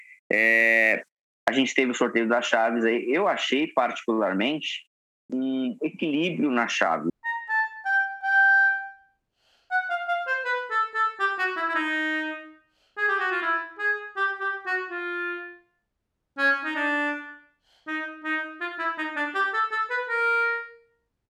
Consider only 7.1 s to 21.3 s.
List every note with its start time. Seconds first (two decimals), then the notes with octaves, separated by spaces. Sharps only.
7.24 A#5
7.49 A5
7.85 G5
8.23 G5
9.71 F#5
9.90 F5
10.08 F5
10.27 C5
10.45 B4
10.70 A4
10.94 A4
11.20 G4
11.38 F#4
11.56 E4
11.69 E4
11.75 D#4
12.97 G#4
13.08 G4
13.19 F#4
13.31 F4
13.42 E4
13.79 G#4
14.16 G4
14.40 G4
14.66 F#4
14.90 F4
16.38 C#4
16.64 D#4
16.76 D4
17.87 D#4
18.24 D#4
18.61 F4
18.79 E4
18.98 D#4
19.16 D4
19.35 G4
19.53 A4
19.71 A4
19.90 B4
20.09 A#4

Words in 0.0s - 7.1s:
É, a gente teve o sorteio das chaves aí. Eu achei, particularmente, um equilíbrio na chave.